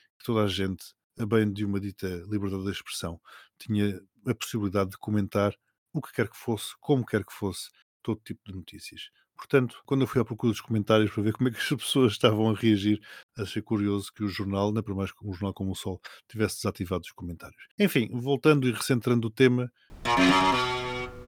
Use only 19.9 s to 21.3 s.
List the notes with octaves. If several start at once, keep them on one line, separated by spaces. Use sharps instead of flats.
A#2
F2
F#2
F#2
B2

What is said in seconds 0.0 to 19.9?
que toda a gente, a bem de uma dita liberdade de expressão, tinha a possibilidade de comentar o que quer que fosse, como quer que fosse, todo tipo de notícias. Portanto, quando eu fui à procura dos comentários para ver como é que as pessoas estavam a reagir, achei curioso que o jornal, não é para mais que um jornal como o Sol, tivesse desativado os comentários. Enfim, voltando e recentrando o tema,